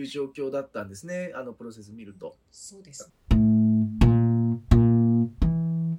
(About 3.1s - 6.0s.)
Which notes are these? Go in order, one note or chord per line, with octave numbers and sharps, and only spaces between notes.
A2
A#2
A#2
E3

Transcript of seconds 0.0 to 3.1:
いう状況だったんですね。あの、プロセス見ると。そうです、ね。